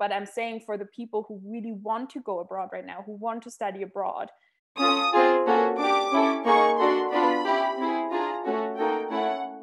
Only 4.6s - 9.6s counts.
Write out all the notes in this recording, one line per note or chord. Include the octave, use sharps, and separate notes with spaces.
C#4 F4 A4 D#6
C4 F4 G#4
A#3 C#4 F#4 A4
D4 G4 D6
C#4 E4 A4
A#3 D#4 G#4 C#6
D4 F#4 A4 C6
B3 D4 F4 B5
C#4 E4 G4
C4 E4 G#4
D4 F4 G#4 A#5
A3 C#4 F#4 A4
A#3 D#4 F#4 A4 G5
A3 C#4 E4 F#5